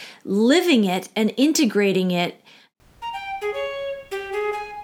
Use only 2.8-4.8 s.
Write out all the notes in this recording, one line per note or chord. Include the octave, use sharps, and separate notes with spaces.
A#5
G5
G#4
C#5
G4
G#4
G#5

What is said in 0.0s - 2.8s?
living it and integrating it